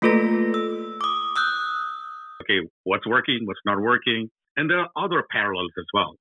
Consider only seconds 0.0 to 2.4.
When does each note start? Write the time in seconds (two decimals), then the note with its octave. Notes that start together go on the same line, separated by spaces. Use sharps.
0.02 A3 A#3 F4 A4 B4 A#6
0.54 E6
1.01 D6 D#6
1.36 D#6 E6 F#6 G6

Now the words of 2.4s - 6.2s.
okay, what's working, what's not working, and there are other parallels as well.